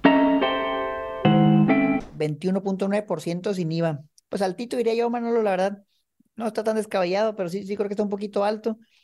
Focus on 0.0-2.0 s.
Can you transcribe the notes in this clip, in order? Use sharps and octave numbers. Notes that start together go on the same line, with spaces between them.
C#4 A4 D#5 E5 A#5
G4 A4 C5 E5 G5
D#3 G#3 E4 C5 F#5
C4 C#4 A4 E5 G5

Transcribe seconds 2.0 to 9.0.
21.9% sin IVA. Pues altito diría yo, Manolo, la verdad no está tan descabellado, pero sí, sí creo que está un poquito alto